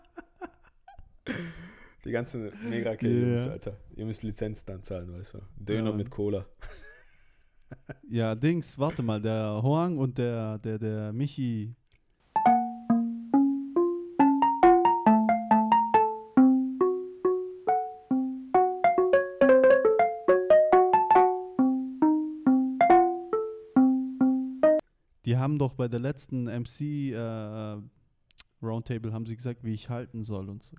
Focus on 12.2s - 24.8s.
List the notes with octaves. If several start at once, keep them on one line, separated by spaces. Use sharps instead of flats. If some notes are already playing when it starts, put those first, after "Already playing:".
A5
A#3 F#5
A#3
C#4
F4
C#4 A5
A#5
F4 F#5
A#5
A3 A5
F5
A3 A5
A#5
A4 A5
C4
F#4
F#4
A4 F#5
C4
F#4 F#5
F5
F#4
C#5
C4 C#5
C5
C5
C#5
A4
F5
F#4 C#5
D#5
F#4 F#5
A5
A5
F#4 F#5
C4
D#4
C4
F5
F4 F#5
A4
C4
C4
D#4 D#5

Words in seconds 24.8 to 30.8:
die haben doch bei der letzten MC äh, Roundtable haben sie gesagt, wie ich halten soll und so.